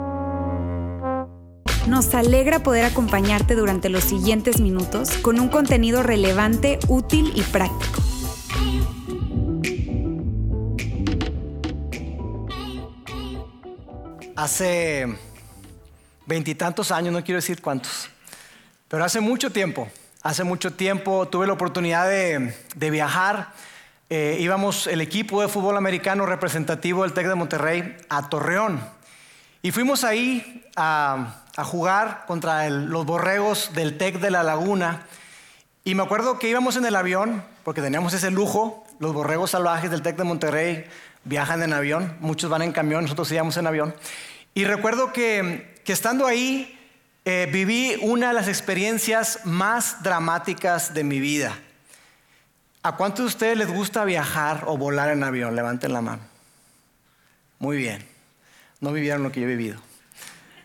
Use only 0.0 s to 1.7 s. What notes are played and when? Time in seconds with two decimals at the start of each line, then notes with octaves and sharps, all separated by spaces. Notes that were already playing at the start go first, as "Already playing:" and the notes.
Already playing: F2 C#4
1.02 C4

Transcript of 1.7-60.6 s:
Nos alegra poder acompañarte durante los siguientes minutos con un contenido relevante, útil y práctico. Hace veintitantos años, no quiero decir cuántos, pero hace mucho tiempo, hace mucho tiempo tuve la oportunidad de, viajar. Eh, íbamos el equipo de fútbol americano representativo del TEC de Monterrey a Torreón. Y fuimos ahí a, jugar contra los borregos del TEC de la Laguna. Y me acuerdo que íbamos en el avión, porque teníamos ese lujo, los borregos salvajes del TEC de Monterrey viajan en avión, muchos van en camión, nosotros íbamos en avión. Y recuerdo que, estando ahí eh, viví una de las experiencias más dramáticas de mi vida. ¿A cuántos de ustedes les gusta viajar o volar en avión? Levanten la mano. Muy bien. No vivieron lo que yo he vivido.